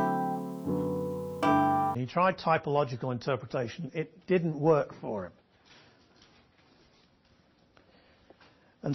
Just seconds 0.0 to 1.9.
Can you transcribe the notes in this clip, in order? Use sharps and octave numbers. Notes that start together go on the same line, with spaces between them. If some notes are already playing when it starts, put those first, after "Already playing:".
Already playing: D3 F#3 A3 C4 E4 G4
F#2 D3 F#3 B3
G2 D3 A3 E4 G4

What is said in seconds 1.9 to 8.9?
He tried typological interpretation. It didn't work for him. And